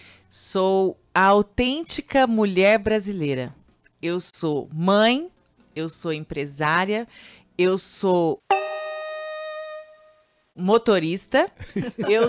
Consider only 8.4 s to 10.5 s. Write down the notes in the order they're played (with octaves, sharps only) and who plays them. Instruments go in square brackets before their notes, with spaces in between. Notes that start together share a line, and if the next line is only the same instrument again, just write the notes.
[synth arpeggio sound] G4 E7 [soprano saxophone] D#5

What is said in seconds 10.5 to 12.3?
motorista, eu